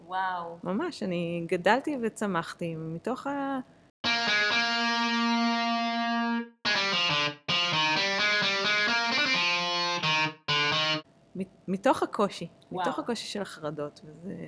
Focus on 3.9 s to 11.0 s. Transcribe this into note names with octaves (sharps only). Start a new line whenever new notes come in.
A#3
G#3
A#3
G#3
G3
F3
D3
F3
D#3
G3
G#3
G3
G#3
A#3
C4
D4
C4
F3
D#3
D3
D#3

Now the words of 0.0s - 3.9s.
וואו. ממש, אני גדלתי וצמחתי מתוך, ה...